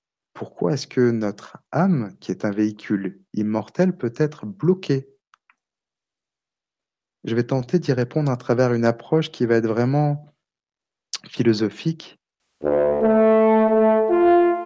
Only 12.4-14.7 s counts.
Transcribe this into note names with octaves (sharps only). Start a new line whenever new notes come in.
D2
A3
A3
F4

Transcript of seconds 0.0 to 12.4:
pourquoi est-ce que notre âme, qui est un véhicule immortel, peut être bloquée? Je vais tenter d'y répondre à travers une approche qui va être vraiment philosophique